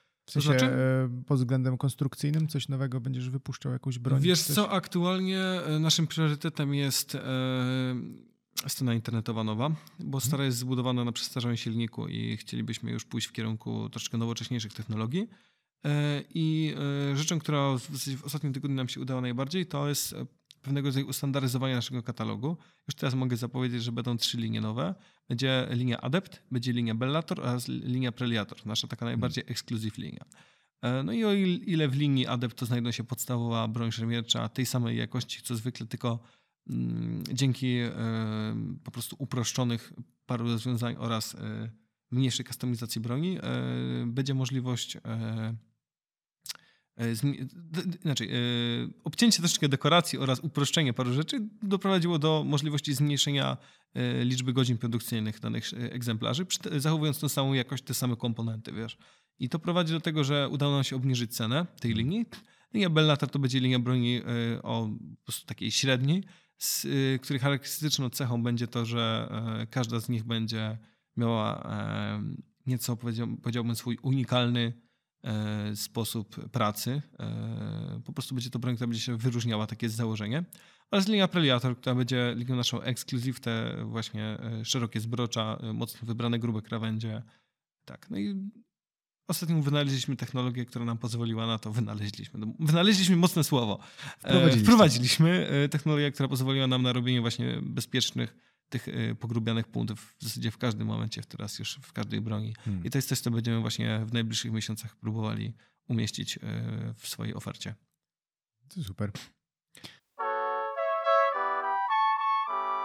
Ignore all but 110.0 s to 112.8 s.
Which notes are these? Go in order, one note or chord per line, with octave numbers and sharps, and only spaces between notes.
B3 F#4 A4 C#5
C#5 E5
C#5 E5
B3 E4 G4 B4 D5
G5 B5
A5 C#6
A5 C#6
A3 C#4 G4 B5 D6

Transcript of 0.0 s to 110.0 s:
W sensie znaczy? E, pod względem konstrukcyjnym coś nowego będziesz wypuszczał jakąś broń? Wiesz coś? co, aktualnie e, naszym priorytetem jest strona internetowa nowa, bo mhm. stara jest zbudowana na przestarzałym silniku i chcielibyśmy już pójść w kierunku troszeczkę nowocześniejszych technologii. E, I e, rzeczą, która w ostatnim tygodniu nam się udała najbardziej, to jest e, pewnego rodzaju ustandaryzowanie naszego katalogu. Już teraz mogę zapowiedzieć, że będą trzy linie nowe. Będzie linia Adept, będzie linia Bellator oraz linia Preliator, nasza taka najbardziej mhm. ekskluzyw linia. No i o ile w linii Adept to znajdą się podstawowa broń szermiercza tej samej jakości, co zwykle, tylko dzięki e, po prostu uproszczonych paru rozwiązań oraz e, mniejszej kustomizacji broni e, będzie możliwość znaczy, obcięcie troszeczkę dekoracji oraz uproszczenie paru rzeczy doprowadziło do możliwości zmniejszenia liczby godzin produkcyjnych danych egzemplarzy, zachowując tą samą jakość, te same komponenty, wiesz. I to prowadzi do tego, że udało nam się obniżyć cenę tej linii. Linia Bellator to będzie linia broni o po prostu takiej średniej, y, których charakterystyczną cechą będzie to, że e, każda z nich będzie miała e, nieco, powiedziałbym, swój unikalny e, sposób pracy. Po prostu będzie to broń, która będzie się wyróżniała, takie jest założenie. Oraz linia Preliator, która będzie linią naszą ekskluzyw, te właśnie szerokie zbrocza, mocno wybrane grube krawędzie. Tak, no i Ostatnio wynaleźliśmy technologię, która nam pozwoliła na to. Wynaleźliśmy. No, wynaleźliśmy mocne słowo. Wprowadziliśmy. Wprowadziliśmy technologię, która pozwoliła nam na robienie właśnie bezpiecznych tych pogrubianych punktów w zasadzie w każdym momencie, teraz już w każdej broni. Hmm. I to jest coś, co będziemy właśnie w najbliższych miesiącach próbowali umieścić w swojej ofercie. To super.